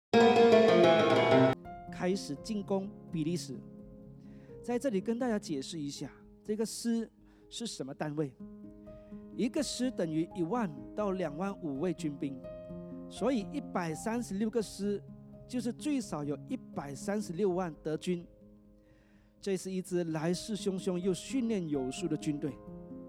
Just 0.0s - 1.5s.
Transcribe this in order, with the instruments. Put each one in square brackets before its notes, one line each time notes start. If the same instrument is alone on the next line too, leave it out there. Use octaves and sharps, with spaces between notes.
[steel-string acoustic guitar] A#3
B3
A#3
A3
F3
E3
D#3
C3
B2
C3